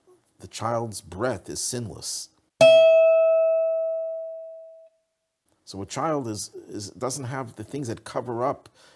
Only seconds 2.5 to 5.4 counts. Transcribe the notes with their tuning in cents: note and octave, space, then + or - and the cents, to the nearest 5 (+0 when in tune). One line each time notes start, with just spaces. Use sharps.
E5 -20